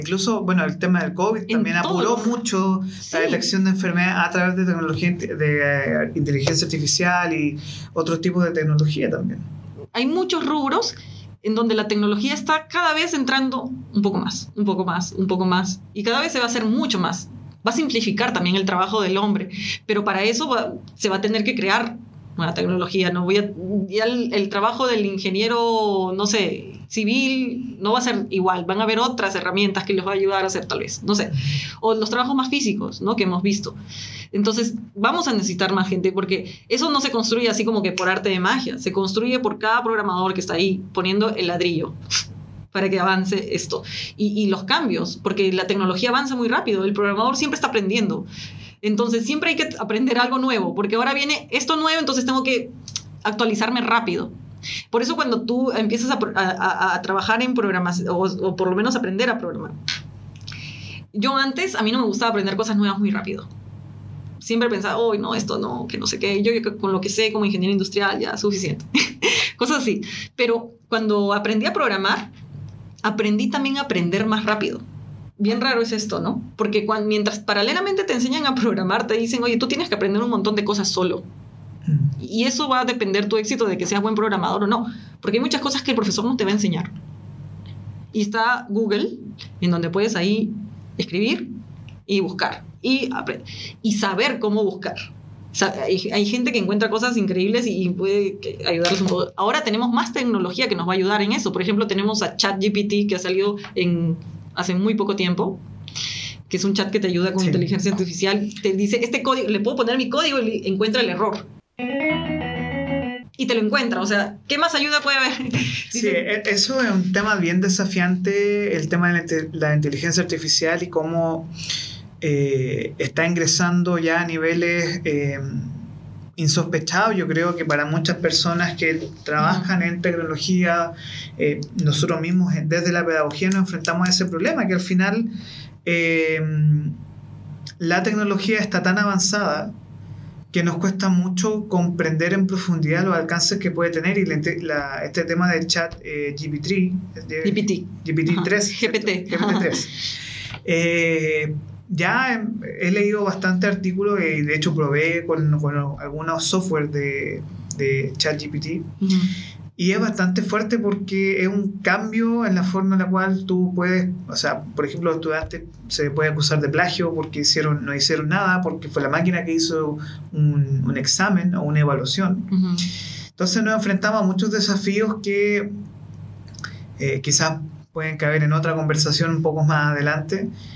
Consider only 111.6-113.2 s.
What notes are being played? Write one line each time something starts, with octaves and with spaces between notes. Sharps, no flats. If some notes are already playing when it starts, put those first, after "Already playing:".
B3
C#4
D#4
E2 E4
E2 D#4
E2 B3
E2 B3
E2 C#4
E2 C#4
B3